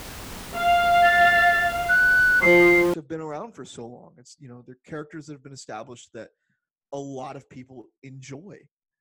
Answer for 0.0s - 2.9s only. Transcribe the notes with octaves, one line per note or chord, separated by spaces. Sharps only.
F5
A6
F#6
F3 C7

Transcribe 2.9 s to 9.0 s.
have been around for so long. It's you know they're characters that have been established that a lot of people enjoy,